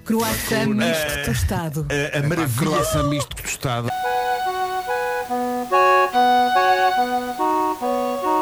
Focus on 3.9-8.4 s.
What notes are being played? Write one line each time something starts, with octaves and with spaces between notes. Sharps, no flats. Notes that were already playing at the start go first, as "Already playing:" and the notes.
Already playing: F#5
B4 G#5
F#4
B4 G#5
B3
F#4 C#5 G#5
B3 F#5
F#4 C#5 G#5
B3
D#4 F#4
B3 C#5
D#4 F#4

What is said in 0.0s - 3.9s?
Croissant misto tostado. A, a maravilha. Croissant misto tostado.